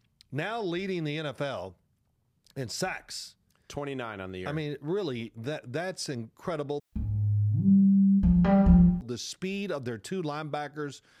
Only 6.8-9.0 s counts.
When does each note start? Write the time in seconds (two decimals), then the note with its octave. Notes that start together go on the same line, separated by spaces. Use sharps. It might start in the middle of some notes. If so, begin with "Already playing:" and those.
6.96 G#2
7.59 G3
8.23 F3
8.44 G3
8.66 F3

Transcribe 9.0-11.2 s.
The speed of their two linebackers,